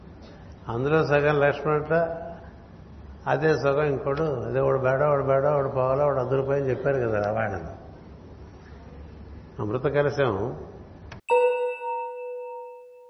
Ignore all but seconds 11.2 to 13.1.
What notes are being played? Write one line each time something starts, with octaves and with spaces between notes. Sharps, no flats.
B4 A#5 E7